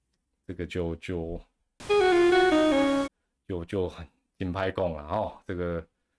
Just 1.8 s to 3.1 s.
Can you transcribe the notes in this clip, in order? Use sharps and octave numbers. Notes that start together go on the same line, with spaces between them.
G#4
F#4
F4
F#4
D#4
C#4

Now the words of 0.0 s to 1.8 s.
这个就就